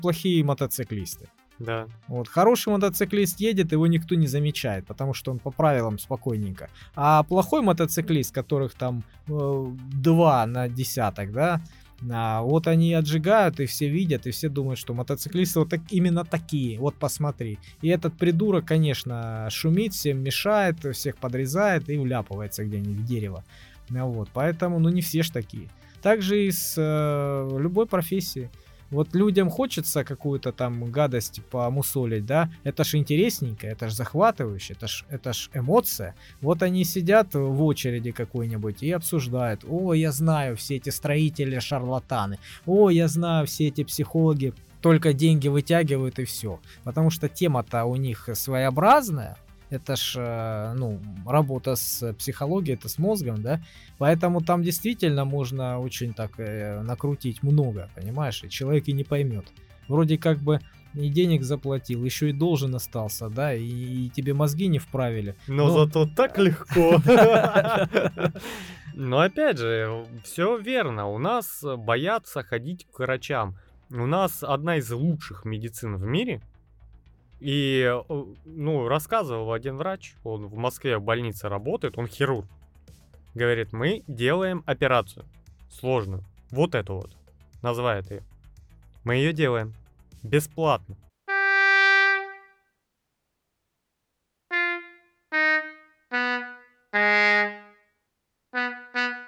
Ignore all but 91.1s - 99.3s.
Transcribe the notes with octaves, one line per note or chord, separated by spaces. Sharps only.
G4
F4
D#4
B3
G#3
B3
B3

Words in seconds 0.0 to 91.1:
плохие мотоциклисты. Да. Вот, хороший мотоциклист едет, его никто не замечает, потому что он по правилам спокойненько. А плохой мотоциклист, которых там э, два на десяток, да, а вот они отжигают, и все видят, и все думают, что мотоциклисты вот так, именно такие. Вот посмотри. И этот придурок, конечно, шумит, всем мешает, всех подрезает и вляпывается где-нибудь в дерево. Ну вот, поэтому, ну не все ж такие. Также и с э, любой профессией. Вот людям хочется какую-то там гадость помусолить, да, это ж интересненько, это ж захватывающе, это ж, это ж эмоция. Вот они сидят в очереди какой-нибудь и обсуждают, о, я знаю все эти строители шарлатаны, о, я знаю все эти психологи только деньги вытягивают и все. Потому что тема-то у них своеобразная, это ж, э, ну, работа с психологией, это с мозгом, да, поэтому там действительно можно очень так э, накрутить много, понимаешь, и человек и не поймет. Вроде как бы и денег заплатил, еще и должен остался, да, и, и тебе мозги не вправили. Но, Но... зато так легко. Но опять же, все верно, у нас боятся ходить к врачам. У нас одна из лучших медицин в мире– и, ну, рассказывал один врач, он в Москве в больнице работает, он хирург. Говорит, мы делаем операцию сложную, вот эту вот, называет ее. Мы ее делаем бесплатно,